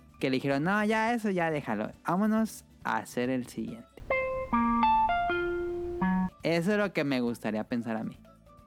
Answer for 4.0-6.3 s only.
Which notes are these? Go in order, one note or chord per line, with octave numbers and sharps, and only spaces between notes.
C5
A#3
A5
F5
F4
F#3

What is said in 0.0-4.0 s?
que le dijeron, no, ya eso ya déjalo. Vámonos a hacer el siguiente.